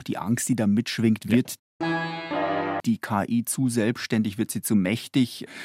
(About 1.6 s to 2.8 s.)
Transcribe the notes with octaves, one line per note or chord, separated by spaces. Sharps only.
E3 E4 G#5
G2 D4 F4 D#5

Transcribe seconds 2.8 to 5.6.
die KI zu selbstständig, wird sie zu mächtig.